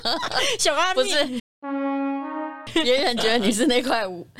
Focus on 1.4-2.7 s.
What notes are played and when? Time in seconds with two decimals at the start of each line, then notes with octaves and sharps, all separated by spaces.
1.63 C#4
2.22 D#4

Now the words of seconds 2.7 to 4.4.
别人觉得你是那块五